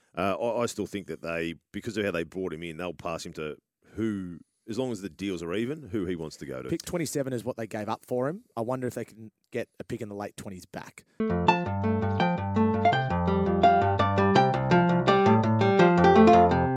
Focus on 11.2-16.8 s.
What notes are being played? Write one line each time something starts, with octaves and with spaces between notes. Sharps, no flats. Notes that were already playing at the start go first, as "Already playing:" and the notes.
Already playing: A3
F2
F3 A5
G2
A3
G2
F3 G5
G2
A3
G2
F5
C3 G5
F2
G3
F2
G3 F5
G2
G2 D5
G3
C3 G5
C2
F3
C2
G3 D5
A2
A2
G3
F3 C5
F2
G4
A3
F4
F2
C3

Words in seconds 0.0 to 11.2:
Uh, I, I still think that they, because of how they brought him in, they'll pass him to who, as long as the deals are even, who he wants to go to. Pick 27 is what they gave up for him. I wonder if they can get a pick in the late 20s back.